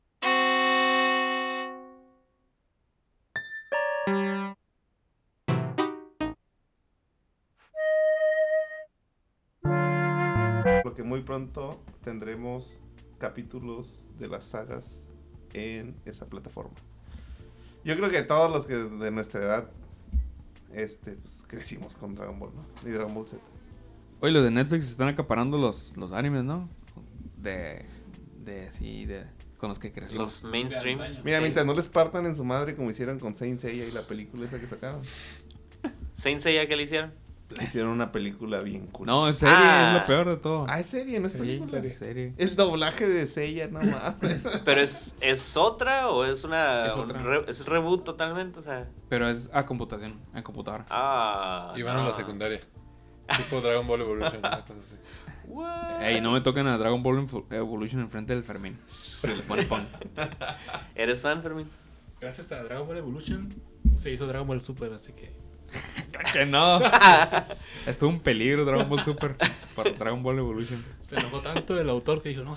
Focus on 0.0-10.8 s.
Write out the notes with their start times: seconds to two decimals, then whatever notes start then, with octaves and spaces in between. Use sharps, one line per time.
0.22 C4 F#4
3.36 A6
3.72 C#5 D5 A#5
4.07 G3
5.48 A2 C3 E3 F#3
5.78 D#4 F#4 G4 B5 D6 D#6
6.20 A1 D#4 D#7
7.74 D#5
9.65 D3 F#3 F4
10.36 A2
10.65 E1 F#3 B4 F5 G5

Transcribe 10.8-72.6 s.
lo que muy pronto tendremos capítulos de las sagas en esa plataforma. Yo creo que todos los que de nuestra edad este, pues, crecimos con Dragon Ball, ¿no? Y Dragon Ball Z. Oye, los de Netflix están acaparando los, los animes, ¿no? De. De sí, de. Con los que crecimos. Los mainstream. Mira, mientras no les partan en su madre como hicieron con Saint Seiya y la película esa que sacaron. Saint Seiya, ¿qué le hicieron? Hicieron una película bien cool. No, es serie, Ah. es lo peor de todo. Ah, es serie, no es Sí, película. es serie. El doblaje de Seiya, no mames. ¿Pero es, es otra o es una. Es un otra. re- es reboot totalmente? O sea. Pero es a computación, en computadora. Ah. Y van a la secundaria. Tipo Dragon Ball Evolution, una cosa así. What? Ey, no me toquen a Dragon Ball Evolution enfrente del Fermín. Se le pone pon. ¿Eres fan, Fermín? Gracias a Dragon Ball Evolution se hizo Dragon Ball Super, así que. que no. Estuvo un peligro Dragon Ball Super por Dragon Ball Evolution. Se enojó tanto el autor que dijo, no,